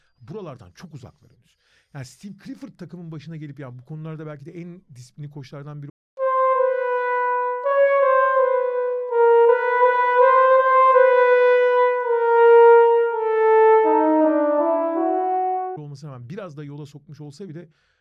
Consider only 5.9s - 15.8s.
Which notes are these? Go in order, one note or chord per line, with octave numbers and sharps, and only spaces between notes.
C5
B4
C#5
C5
B4
A#4
B4
B4
C5
C5
B4
A#4
A4
D#4
D4
E4
F#4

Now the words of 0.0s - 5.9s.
buralardan çok uzaklar henüz. Yani Steve Clifford takımın başına gelip yani bu konularda belki de en disiplinli koçlardan biri